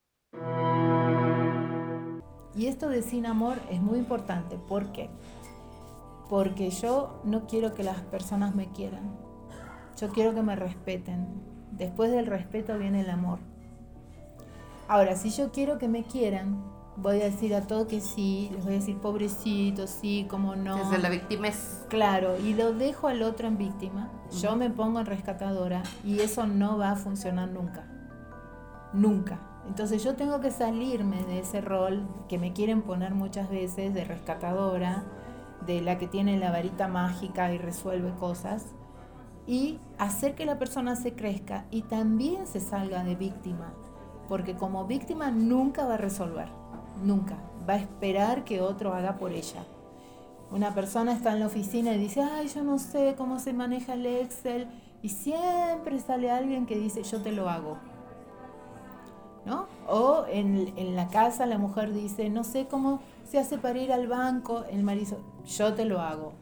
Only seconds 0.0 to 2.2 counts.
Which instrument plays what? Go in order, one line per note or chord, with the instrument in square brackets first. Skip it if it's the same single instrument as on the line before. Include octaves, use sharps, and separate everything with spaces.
[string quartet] B2 E3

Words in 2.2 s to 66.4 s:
Y esto de sin amor es muy importante. ¿Por qué? Porque yo no quiero que las personas me quieran. Yo quiero que me respeten. Después del respeto viene el amor. Ahora, si yo quiero que me quieran, voy a decir a todo que sí, les voy a decir pobrecito, sí, como no. Desde la víctima es. Claro, y lo dejo al otro en víctima, yo me pongo en rescatadora y eso no va a funcionar nunca. Nunca. Entonces yo tengo que salirme de ese rol que me quieren poner muchas veces de rescatadora, de la que tiene la varita mágica y resuelve cosas, y hacer que la persona se crezca y también se salga de víctima, porque como víctima nunca va a resolver nunca. Va a esperar que otro haga por ella. Una persona está en la oficina y dice, ay, yo no sé cómo se maneja el Excel. Y siempre sale alguien que dice, yo te lo hago. ¿No? O en, en la casa la mujer dice, no sé cómo se hace para ir al banco. El marido, yo te lo hago.